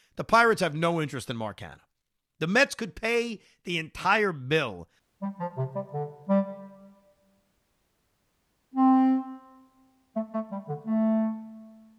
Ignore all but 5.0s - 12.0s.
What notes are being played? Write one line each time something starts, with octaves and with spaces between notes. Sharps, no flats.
G3
F3
C3
G3
D3
G3
C4
A3
A3
G3
D3
A3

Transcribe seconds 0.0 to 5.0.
The Pirates have no interest in Mark Canha. The Mets could pay the entire bill.